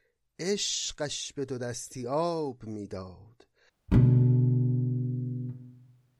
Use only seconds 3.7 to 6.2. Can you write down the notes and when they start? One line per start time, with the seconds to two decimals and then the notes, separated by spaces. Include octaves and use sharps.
3.92 B2 D3